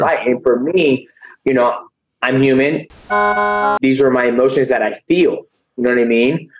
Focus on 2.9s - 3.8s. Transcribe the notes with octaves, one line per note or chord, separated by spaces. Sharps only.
G#3 F#5
G#3
C#4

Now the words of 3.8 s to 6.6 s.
These are my emotions that I feel. You know what I mean?